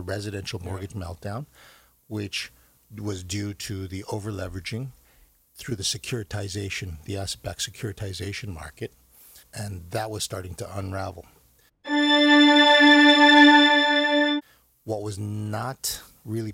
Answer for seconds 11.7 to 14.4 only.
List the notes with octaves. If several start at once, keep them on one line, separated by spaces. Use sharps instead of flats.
D4 A6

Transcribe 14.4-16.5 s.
What was not really